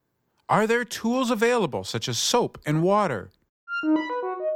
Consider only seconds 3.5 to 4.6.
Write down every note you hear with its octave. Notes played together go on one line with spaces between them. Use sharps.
F6
D#4
B5
B4
F#4
D#5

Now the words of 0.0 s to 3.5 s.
Are there tools available such as soap and water,